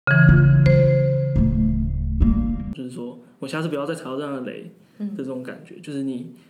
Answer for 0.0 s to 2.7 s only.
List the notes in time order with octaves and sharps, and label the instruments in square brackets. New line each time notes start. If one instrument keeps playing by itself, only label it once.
[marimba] C#3 E3
[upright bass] F4
[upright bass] F#3 [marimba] C5
[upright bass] D1 A3
G3 A#3